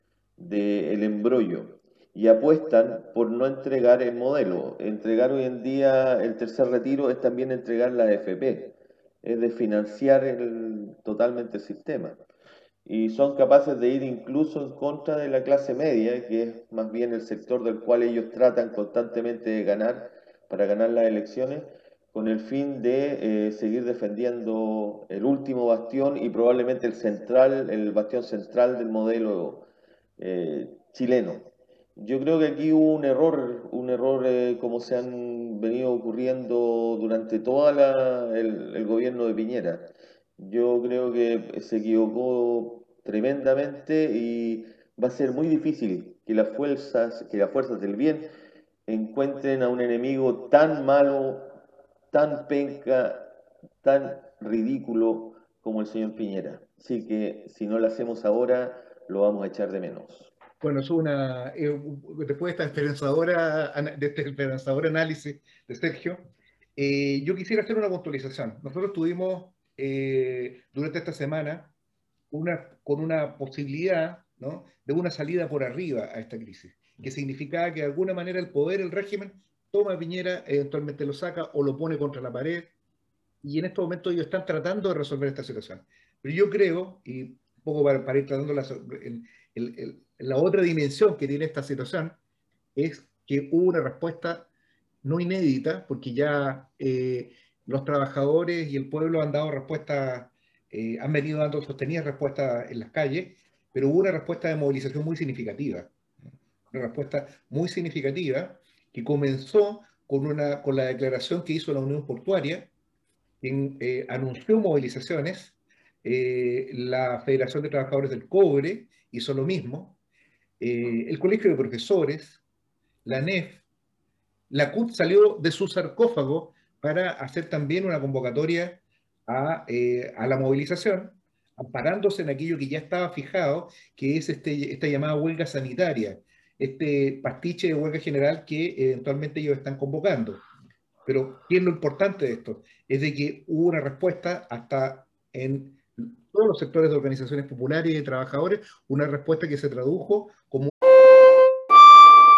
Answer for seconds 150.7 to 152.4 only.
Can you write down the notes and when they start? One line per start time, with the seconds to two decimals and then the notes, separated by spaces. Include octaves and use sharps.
150.84 C5
151.72 D6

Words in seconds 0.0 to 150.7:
del embrollo y apuestan por no entregar el modelo. Entregar hoy en día el tercer retiro es también entregar la AFP, es de financiar el, totalmente el sistema. Y son capaces de ir incluso en contra de la clase media, que es más bien el sector del cual ellos tratan constantemente de ganar para ganar las elecciones con el fin de eh, seguir defendiendo el último bastión y probablemente el central, el bastión central del modelo eh, chileno. Yo creo que aquí hubo un error, un error eh, como se han venido ocurriendo durante todo el, el gobierno de Piñera. Yo creo que se equivocó tremendamente y va a ser muy difícil que las fuerzas, que las fuerzas del bien encuentren a un enemigo tan malo, tan penca, tan ridículo como el señor Piñera. Así que si no lo hacemos ahora, lo vamos a echar de menos. Bueno, es una, eh, después de esperanzadora, de este esperanzador análisis de Sergio, eh, yo quisiera hacer una puntualización. Nosotros tuvimos eh, durante esta semana una, con una posibilidad ¿no? de una salida por arriba a esta crisis que significaba que de alguna manera el poder, el régimen, toma a Piñera, eventualmente lo saca o lo pone contra la pared, y en estos momentos ellos están tratando de resolver esta situación. Pero yo creo, y un poco para, ir tratando la, la otra dimensión que tiene esta situación, es que hubo una respuesta no inédita, porque ya eh, los trabajadores y el pueblo han dado respuestas, eh, han venido dando sostenidas respuestas en las calles, pero hubo una respuesta de movilización muy significativa una respuesta muy significativa que comenzó con, una, con la declaración que hizo la Unión Portuaria, quien eh, anunció movilizaciones, eh, la Federación de Trabajadores del Cobre hizo lo mismo, eh, el Colegio de Profesores, la NEF, la CUT salió de su sarcófago para hacer también una convocatoria a, a la movilización, amparándose en aquello que ya estaba fijado, que es este, esta llamada huelga sanitaria, este pastiche de huelga general que eventualmente ellos están convocando. Pero, ¿qué es lo importante de esto? Es de que hubo una respuesta hasta en todos los sectores de organizaciones populares y de trabajadores, una respuesta que se tradujo como